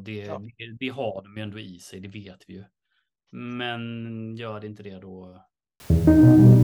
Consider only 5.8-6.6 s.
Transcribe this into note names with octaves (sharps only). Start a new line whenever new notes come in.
E2
D#4
B2
G3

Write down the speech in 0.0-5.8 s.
det, Ja. det, det har de ju ändå i sig, det vet vi ju. Men gör det inte det då,